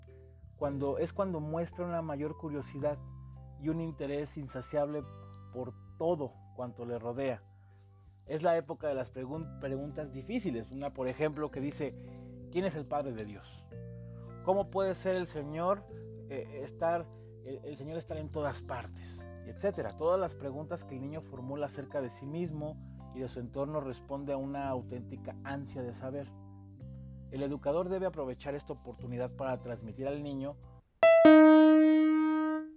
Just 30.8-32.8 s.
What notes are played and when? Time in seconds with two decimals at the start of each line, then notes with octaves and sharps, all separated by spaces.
31.03 E5
31.25 D#4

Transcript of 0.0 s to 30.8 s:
cuando, es cuando muestra una mayor curiosidad y un interés insaciable por todo cuanto le rodea. Es la época de las preguntas difíciles. Una, por ejemplo, que dice, ¿quién es el Padre de Dios? ¿Cómo puede ser el Señor eh, estar, el, Señor estar en todas partes, etcétera. Todas las preguntas que el niño formula acerca de sí mismo y de su entorno responde a una auténtica ansia de saber. El educador debe aprovechar esta oportunidad para transmitir al niño